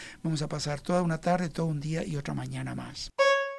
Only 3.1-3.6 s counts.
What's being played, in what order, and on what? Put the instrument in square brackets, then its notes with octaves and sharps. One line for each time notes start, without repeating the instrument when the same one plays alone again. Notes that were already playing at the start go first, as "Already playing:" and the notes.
[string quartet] C#5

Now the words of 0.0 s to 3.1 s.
Vamos a pasar toda una tarde, todo un día y otra mañana más.